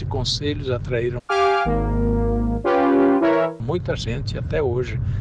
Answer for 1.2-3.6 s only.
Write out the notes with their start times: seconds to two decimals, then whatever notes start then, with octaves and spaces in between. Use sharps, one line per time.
1.29 G4 F5 G#5 D6 F6
1.65 G#1 A#3
2.64 C#4 F4 G4 B4
3.20 E3 E4 A#4 C#5 E5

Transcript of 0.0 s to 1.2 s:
e conselhos atraíram